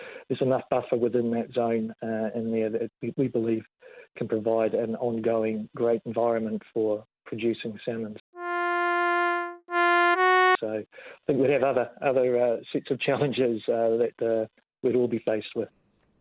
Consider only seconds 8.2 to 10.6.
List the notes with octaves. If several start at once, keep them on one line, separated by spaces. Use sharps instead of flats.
F4
F4
F#4